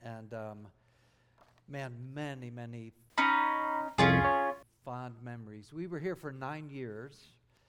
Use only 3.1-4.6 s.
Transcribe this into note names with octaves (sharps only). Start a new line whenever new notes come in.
C#4 D#4 A#5 B5
C2 F2 C#4 F4 G#4
C#5